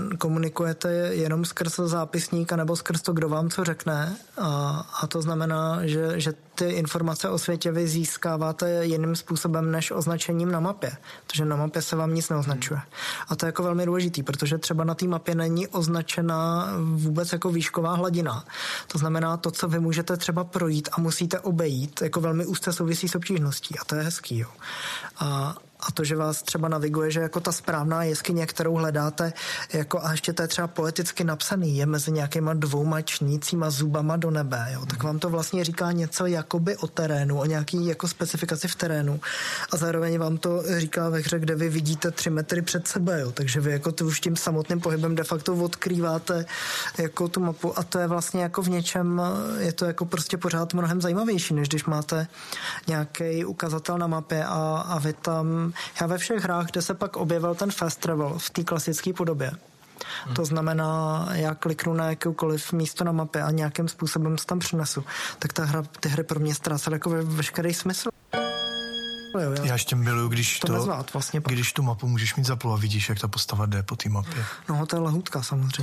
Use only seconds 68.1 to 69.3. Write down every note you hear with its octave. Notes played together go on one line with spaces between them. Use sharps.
A#3 D5 F#5 G#6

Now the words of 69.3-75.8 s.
Jo. Já, já ještě miluju, když to, to nezvát, vlastně pak. když tu mapu můžeš mít zaplu a vidíš, jak ta postava jde po té mapě. No, to je lahůdka samozřejmě.